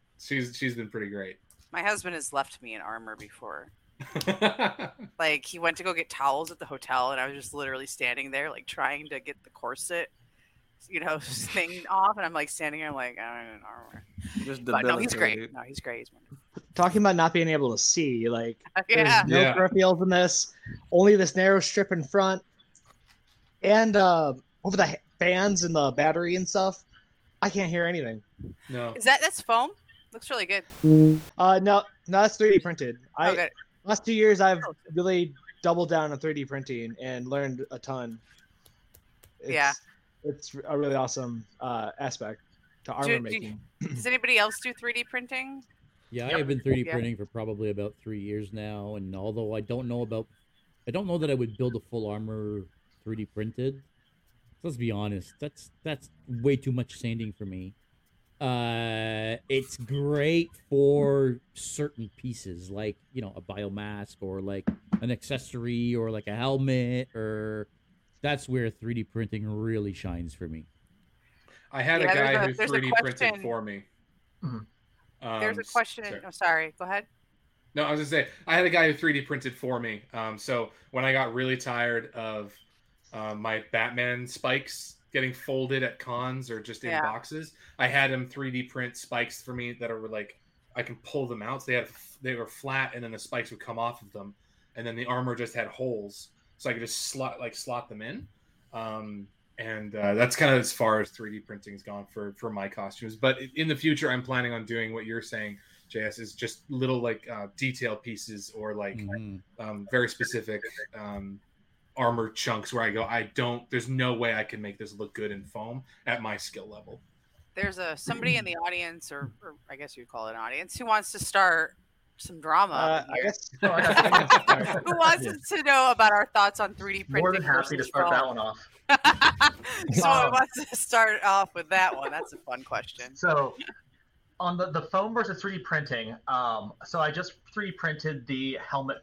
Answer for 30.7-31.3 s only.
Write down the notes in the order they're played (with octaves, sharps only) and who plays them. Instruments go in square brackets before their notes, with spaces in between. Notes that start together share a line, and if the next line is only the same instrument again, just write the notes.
[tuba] D#3